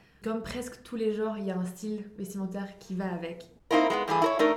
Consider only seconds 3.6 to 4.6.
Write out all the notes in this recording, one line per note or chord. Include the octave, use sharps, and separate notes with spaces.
A#3 C4 D#4 E4 A#4
G#3 A#3 B3
G2 E3 A3 G#4
E4 A#4 C#5
A3 D4 D#4 A#4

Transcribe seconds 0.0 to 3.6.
Comme presque tous les genres, il y a un style vestimentaire qui va avec.